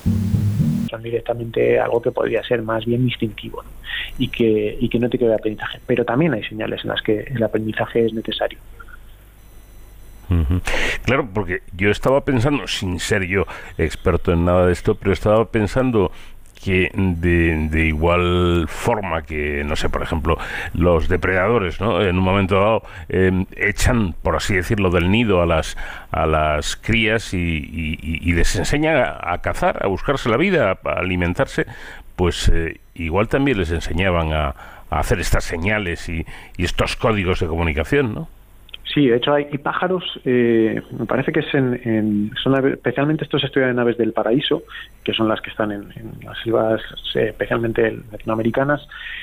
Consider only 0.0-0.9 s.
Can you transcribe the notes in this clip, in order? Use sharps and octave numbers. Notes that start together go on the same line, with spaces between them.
G2 F#3 A3
G#2 D3 G#3
D#3 G3 A#3